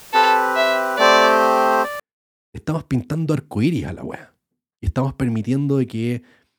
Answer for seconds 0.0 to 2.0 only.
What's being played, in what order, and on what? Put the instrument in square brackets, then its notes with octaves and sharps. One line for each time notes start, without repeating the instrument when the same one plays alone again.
[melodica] C4 G4 B4 [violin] A4
[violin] E5
[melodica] A3 C4 G4 C5 [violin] D5
[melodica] D5